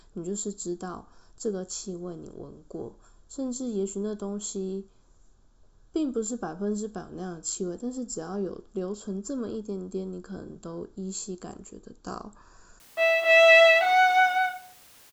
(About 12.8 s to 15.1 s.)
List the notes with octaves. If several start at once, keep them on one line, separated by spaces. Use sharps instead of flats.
E5
E5
F#5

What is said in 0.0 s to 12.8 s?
你就是知道这个气味你闻过，甚至也许那东西并不是百分之百那样的气味，但是只要有留存这么一点点，你可能都依稀感觉得到。